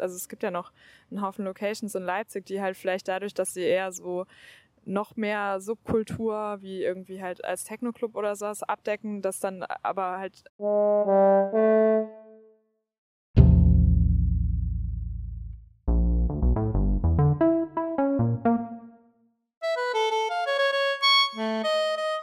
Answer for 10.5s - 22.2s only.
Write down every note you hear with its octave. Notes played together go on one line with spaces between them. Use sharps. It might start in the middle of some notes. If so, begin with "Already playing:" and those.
G#3
G3
A3
A1 D#2 C3 F3
A#1
D2
B1
A2
G1
E2
D3
E4
E4
C#4
A#2
A#3
E5
B4
A4
A4
F5
C#5
C#5
C#5
C#6
A3
D#5
D#5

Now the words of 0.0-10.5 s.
Also es gibt ja noch einen Haufen Locations in Leipzig, die halt vielleicht dadurch, dass sie eher so noch mehr Subkultur wie irgendwie halt als Techno-Club oder sowas abdecken, das dann aber halt